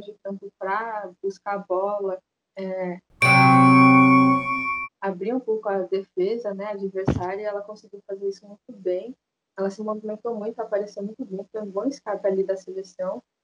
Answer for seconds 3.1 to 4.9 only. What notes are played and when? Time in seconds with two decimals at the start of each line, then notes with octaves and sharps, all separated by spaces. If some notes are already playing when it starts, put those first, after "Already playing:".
3.22 C3 F#3 C#6 D7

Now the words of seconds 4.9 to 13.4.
abrir um pouco a defesa, né, adversária, e ela conseguiu fazer isso muito bem. Ela se movimentou muito, apareceu muito bem, foi um bom escape ali da seleção.